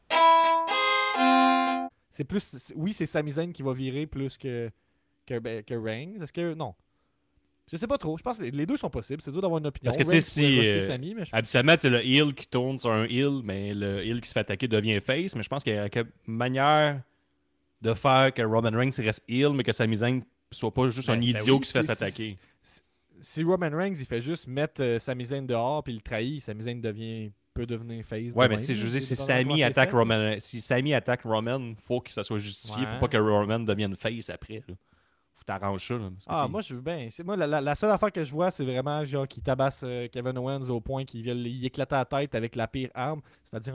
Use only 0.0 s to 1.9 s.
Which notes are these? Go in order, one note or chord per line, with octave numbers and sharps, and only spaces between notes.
E4
G#4 C5
C4 F4